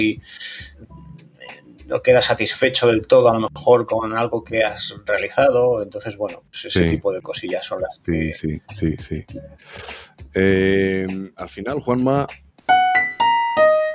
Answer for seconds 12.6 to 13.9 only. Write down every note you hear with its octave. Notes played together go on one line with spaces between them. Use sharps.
F#5
B6
A#5
D#5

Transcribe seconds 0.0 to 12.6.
Y no quedas satisfecho del todo a lo mejor con algo que has realizado. Entonces, bueno, pues ese tipo de cosillas son las sí, que... Sí, sí, sí. Eh, al final, Juanma,